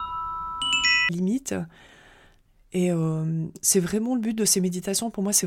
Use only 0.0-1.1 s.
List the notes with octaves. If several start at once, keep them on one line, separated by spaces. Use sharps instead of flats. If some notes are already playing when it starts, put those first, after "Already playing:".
Already playing: B5 E6
F#7
E7
B6 D#7